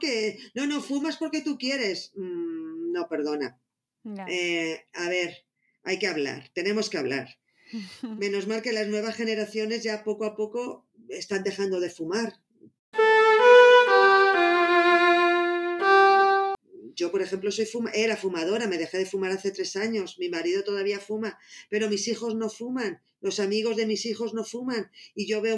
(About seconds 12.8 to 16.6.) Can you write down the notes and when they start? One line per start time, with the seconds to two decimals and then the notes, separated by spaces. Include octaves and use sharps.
12.96 A4
13.42 B4
13.90 G4
14.38 F4
15.81 G4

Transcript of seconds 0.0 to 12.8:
Que, no, no, fumas porque tú quieres. Mm, no, perdona. No. Eh, a ver, hay que hablar, tenemos que hablar. Menos mal que las nuevas generaciones ya poco a poco están dejando de fumar.